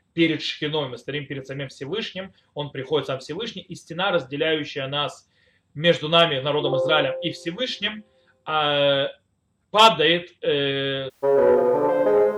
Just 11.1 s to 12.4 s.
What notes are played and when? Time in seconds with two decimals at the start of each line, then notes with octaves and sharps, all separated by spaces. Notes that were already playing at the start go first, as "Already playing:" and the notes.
11.23 C#3
11.37 B2
11.56 F3
11.73 D3
11.88 C5
12.06 G#3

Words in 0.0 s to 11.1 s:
перед Шхиной, мы стоим перед самим Всевышним, он приходит сам Всевышний, и стена, разделяющая нас между нами, народом Израиля и Всевышним, а, падает, э,